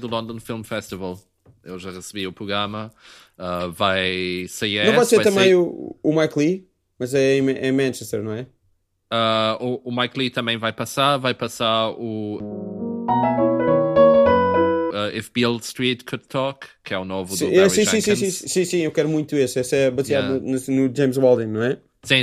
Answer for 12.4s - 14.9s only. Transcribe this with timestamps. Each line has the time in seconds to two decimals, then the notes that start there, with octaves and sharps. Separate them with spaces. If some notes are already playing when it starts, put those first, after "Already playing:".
Already playing: G#2
12.50 F#3
12.79 A#3
13.08 B2 F#5 A#5
13.23 E5 G#5
13.37 E4 C#5
13.60 B4
13.67 D#3 C#5
13.96 A#3 C#5
14.14 C#5
14.25 F#2 B4
14.54 E4 B4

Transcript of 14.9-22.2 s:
uh, If Beale Street Could Talk, que é o novo sim, do Barry sim, sim, sim, sim, sim, sim, eu quero muito esse. Esse é baseado yeah. no, no, James Walden, não é? Sim,